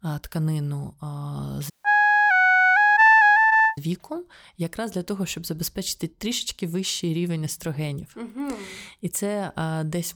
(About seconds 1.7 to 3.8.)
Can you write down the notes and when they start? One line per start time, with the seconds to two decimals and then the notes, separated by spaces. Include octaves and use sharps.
1.86 G#5
2.31 F#5
2.77 G#5
2.98 A5
3.22 G#5
3.37 A5
3.52 A5